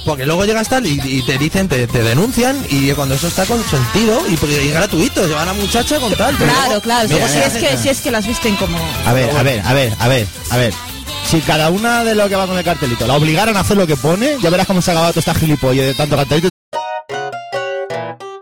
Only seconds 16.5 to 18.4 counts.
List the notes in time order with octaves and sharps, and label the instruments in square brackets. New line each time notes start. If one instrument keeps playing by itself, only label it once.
[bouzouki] D#5 F#5 A#5
C#3 F4 F#5
F5
G4 C#5 F#5
A#2 E3
G4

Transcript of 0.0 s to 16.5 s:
Porque luego llegas tal y, y te dicen, te, te denuncian y cuando eso está consentido y, y gratuito, llevan a muchacha con tal. pero Claro, luego- claro, Mira, si, mira, es que, si es que las visten como... A ver, a ver, a ver, a ver, a ver. Si cada una de lo que va con el cartelito la obligaran a hacer lo que pone, ya verás cómo se ha acabado toda esta gilipollas de tanto cartelito y